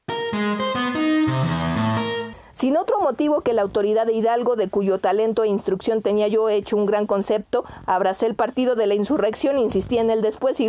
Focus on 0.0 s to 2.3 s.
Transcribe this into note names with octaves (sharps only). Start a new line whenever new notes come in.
A#4
G#3
C5
B3
D#4
C3
E2
A2
A#4